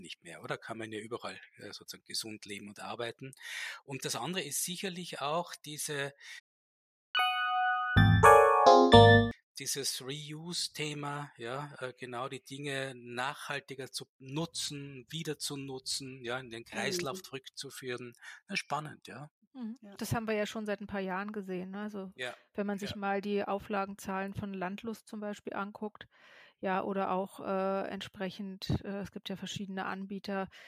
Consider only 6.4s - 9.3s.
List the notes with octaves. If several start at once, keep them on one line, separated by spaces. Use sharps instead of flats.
F#5 D#6 F#6
G#1 E2 G5 A6
A4 A#4 C#5 D5 F#5 G#5
C4 F4 G#4
G#1 A#3 D5 A6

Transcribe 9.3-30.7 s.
dieses Reuse-Thema, ja, äh, genau die Dinge nachhaltiger zu nutzen, wieder zu nutzen, ja, in den Kreislauf mhm. zurückzuführen. spannend, ja. Mhm. Das haben wir ja schon seit ein paar Jahren gesehen. Ne? Also ja. wenn man sich ja. mal die Auflagenzahlen von Landlust zum Beispiel anguckt, ja, oder auch äh, entsprechend, äh, es gibt ja verschiedene Anbieter,